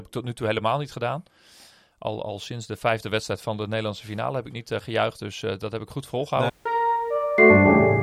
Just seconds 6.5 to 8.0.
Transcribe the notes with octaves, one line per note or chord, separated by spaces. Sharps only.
A#4 A#5
D5
A3 F#4 C5 C7
G2 D4
E2 A2 C#3 G4 G#4